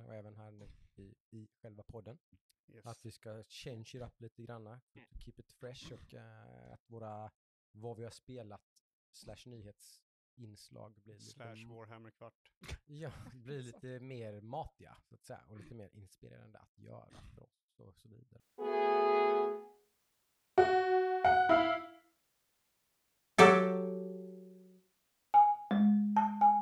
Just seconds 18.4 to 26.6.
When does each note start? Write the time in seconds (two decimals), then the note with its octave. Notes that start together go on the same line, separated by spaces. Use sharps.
18.60 A3 B3 F#4 G#4
20.58 F#4
21.25 F#5
21.49 E4 F5
23.38 F#3 G4 A4
25.34 G#5
25.71 G#3
26.17 A5
26.41 G#5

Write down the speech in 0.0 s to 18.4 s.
Och även här nu i, i själva podden. Yes. Att vi ska change it up lite granna. Mm. To keep it fresh och eh, att våra, vad vi har spelat slash nyhetsinslag blir lite, Slash Warhammer kvart. ja, blir lite mer matiga så att säga. Och lite mer inspirerande att göra för oss och så vidare.